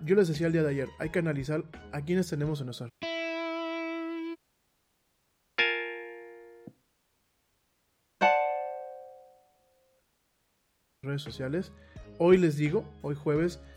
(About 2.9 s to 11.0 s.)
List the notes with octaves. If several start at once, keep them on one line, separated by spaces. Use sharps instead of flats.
E4
F4 A#4 G#5 A5
C5 D5 F#5 A5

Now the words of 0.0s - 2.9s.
Yo les decía el día de ayer, hay que analizar a quienes tenemos en nuestras